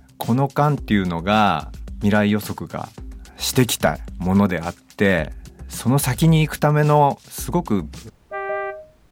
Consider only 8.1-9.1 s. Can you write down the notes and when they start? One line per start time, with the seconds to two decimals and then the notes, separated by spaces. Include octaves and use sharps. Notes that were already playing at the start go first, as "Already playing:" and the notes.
8.31 G4 D#5
8.49 D#5